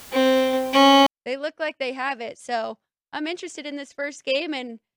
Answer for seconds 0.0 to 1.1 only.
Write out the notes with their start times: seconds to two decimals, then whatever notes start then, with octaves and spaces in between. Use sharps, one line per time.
0.12 C4
0.73 C#4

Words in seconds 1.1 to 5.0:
they look like they have it. So I'm interested in this first game, and